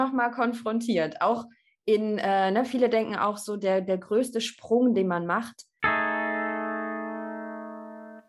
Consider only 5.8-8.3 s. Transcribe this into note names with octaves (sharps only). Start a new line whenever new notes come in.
A3 D#4 G#4 A4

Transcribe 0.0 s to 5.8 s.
nochmal konfrontiert. Auch in, äh, ne, viele denken auch so, der, der größte Sprung, den man macht,